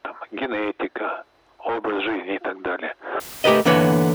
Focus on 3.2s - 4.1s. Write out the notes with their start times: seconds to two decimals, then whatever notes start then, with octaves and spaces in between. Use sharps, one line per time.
3.44 A3 G4 A#4 B4 D#5
3.66 D3 E3 A#3 B3 B4 C#5